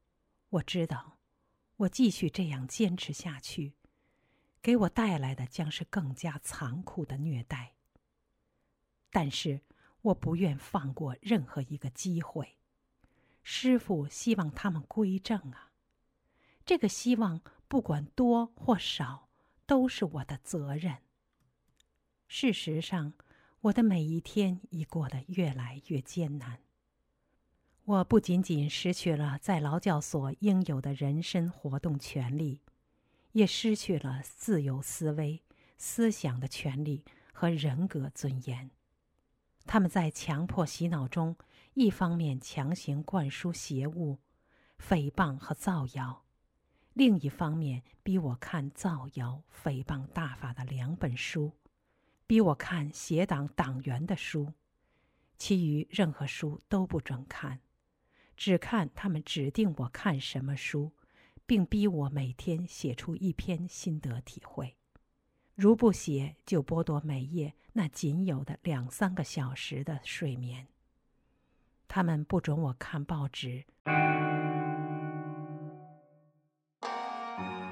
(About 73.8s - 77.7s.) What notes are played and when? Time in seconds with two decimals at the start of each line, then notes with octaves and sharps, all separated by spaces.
73.86 D3 D#3 C4 F#4 F#5 G5
76.83 G#3 A#3 C4 A#4 F#5
77.38 F#2 D#6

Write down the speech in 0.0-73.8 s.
我知道，我继续这样坚持下去。给我带来的将是更加残酷的虐待。但是我不愿放过任何一个机会。师傅希望他们归正啊，这个希望不管多或少，都是我的责任。事实上，我的每一天已过得越来越艰难。我不仅仅失去了在劳教所应有的人身活动权利。也失去了自由思维、思想的权利和人格尊严。他们在强迫洗脑中，一方面强行灌输邪物、诽谤和造谣，另一方面逼我看造谣、诽谤大法的两本书，逼我看邪党党员的书，其余任何书都不准看，只看他们指定我看什么书。并逼我每天写出一篇心得体会，如不写，就剥夺每夜那仅有的两三个小时的睡眠。他们不准我看报纸、